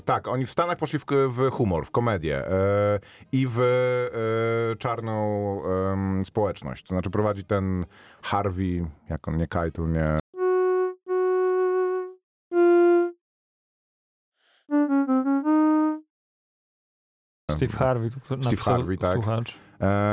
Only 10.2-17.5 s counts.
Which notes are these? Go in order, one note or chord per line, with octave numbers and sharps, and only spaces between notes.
F#4
F#4
F4
D4
C#4
C4
C#4
D#4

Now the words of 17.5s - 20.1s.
Steve Harvey, Steve Harvey, tak. słuchacz.